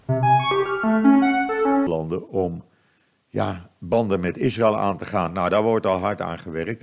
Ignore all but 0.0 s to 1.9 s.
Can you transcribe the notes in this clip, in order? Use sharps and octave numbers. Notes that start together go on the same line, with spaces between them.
C3
G#5
C#6
G4
F6
A3
C#4
F#5
A4
C#4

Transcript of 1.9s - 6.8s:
landen, om ja, banden met Israël aan te gaan. Nou, daar wordt al hard aan gewerkt